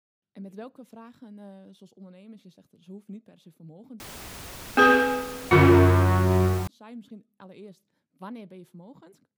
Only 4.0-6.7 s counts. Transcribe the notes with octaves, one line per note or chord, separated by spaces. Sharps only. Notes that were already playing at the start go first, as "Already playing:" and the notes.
C4 G#4 B4
F#2 D3 F4